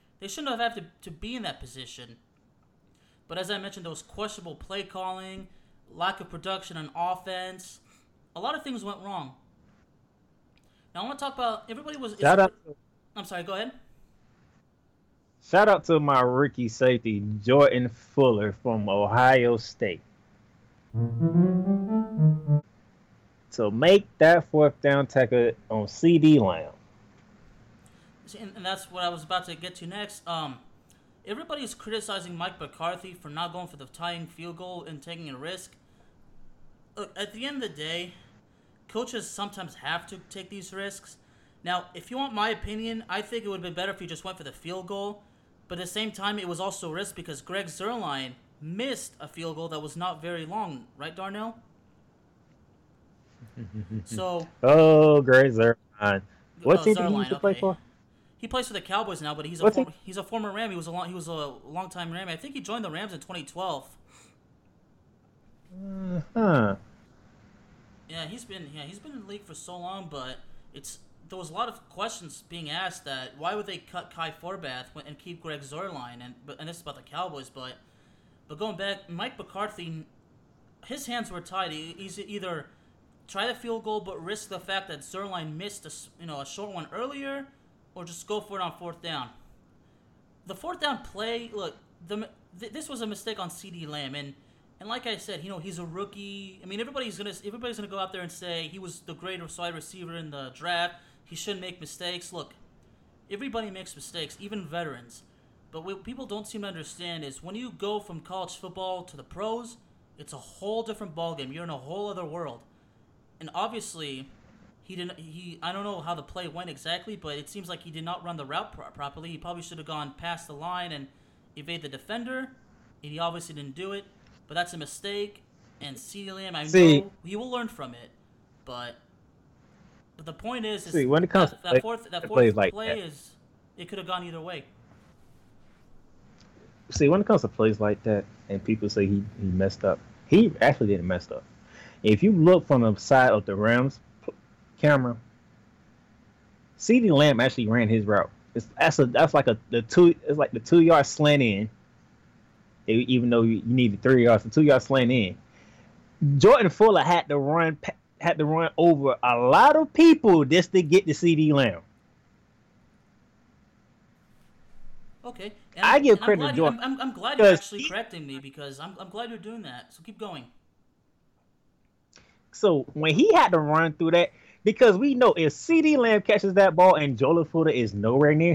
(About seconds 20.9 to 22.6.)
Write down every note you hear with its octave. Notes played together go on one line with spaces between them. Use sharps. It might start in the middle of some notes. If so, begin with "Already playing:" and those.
A2
A#2
E3
F3
F#3
G3
A3
D#3
D3